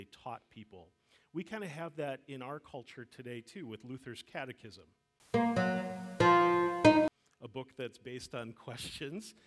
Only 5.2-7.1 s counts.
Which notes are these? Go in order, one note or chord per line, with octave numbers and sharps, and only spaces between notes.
A#3
F#3
F3
D#4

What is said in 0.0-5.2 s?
taught people. We kind of have that in our culture today, too, with Luther's Catechism,